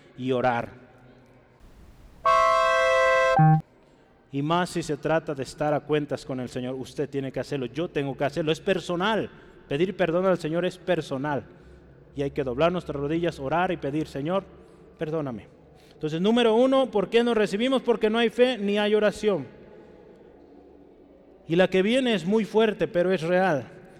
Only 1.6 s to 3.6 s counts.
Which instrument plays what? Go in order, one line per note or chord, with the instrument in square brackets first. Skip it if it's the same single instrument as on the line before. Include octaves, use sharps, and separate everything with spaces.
[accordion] C5 E5 [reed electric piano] C#6
[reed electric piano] D#3 G5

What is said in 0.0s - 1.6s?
y orar.